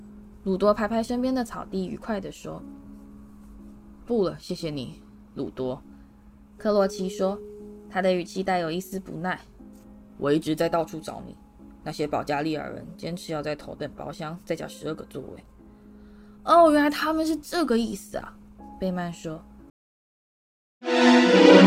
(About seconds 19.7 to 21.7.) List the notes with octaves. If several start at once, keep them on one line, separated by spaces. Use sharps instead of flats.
B3 E4 F4 B4 A5 A#5
F#3 G3 C#4 D#4 A#4 B4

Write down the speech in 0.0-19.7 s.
鲁多拍拍身边的草地，愉快地说：“不了，谢谢你，鲁多。”克洛奇说，他的语气带有一丝不耐。我一直在到处找你，那些保加利亚人坚持要在头等包厢再加十二个座位。哦，原来他们是这个意思啊！贝曼说